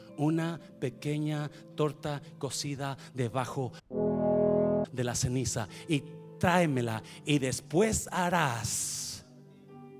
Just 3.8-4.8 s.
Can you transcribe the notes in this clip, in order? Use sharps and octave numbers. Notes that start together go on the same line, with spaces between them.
E2 B2 G#3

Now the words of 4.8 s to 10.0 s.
de la ceniza y tráemela y después harás.